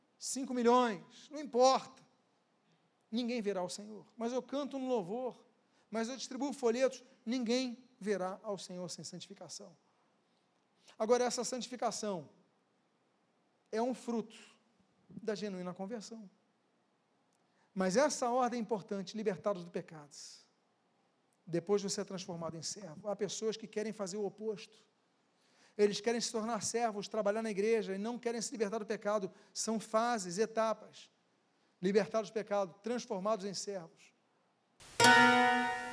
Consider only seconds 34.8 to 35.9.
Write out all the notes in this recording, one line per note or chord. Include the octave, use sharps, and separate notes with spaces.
B3 A#4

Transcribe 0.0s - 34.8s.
5 milhões, não importa. Ninguém verá o Senhor. Mas eu canto no louvor, mas eu distribuo folhetos, ninguém verá ao Senhor sem santificação. Agora, essa santificação é um fruto da genuína conversão. Mas essa ordem é importante, libertados do pecados. Depois você é transformado em servo. Há pessoas que querem fazer o oposto. Eles querem se tornar servos, trabalhar na igreja e não querem se libertar do pecado. São fases, etapas. Libertados do pecado, transformados em servos.